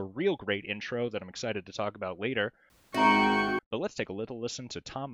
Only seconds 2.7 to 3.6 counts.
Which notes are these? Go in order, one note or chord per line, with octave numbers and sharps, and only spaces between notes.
G#1 F#4 E5 G5 A#5 C#6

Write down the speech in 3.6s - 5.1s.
But let's take a little listen to Tom